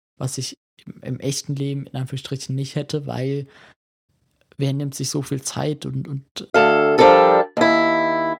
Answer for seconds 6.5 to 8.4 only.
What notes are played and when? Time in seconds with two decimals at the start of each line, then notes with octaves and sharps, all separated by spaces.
6.54 D2 A4 F5
6.98 F3 G3 D4 G4 A4 A#4
7.57 D#2 E4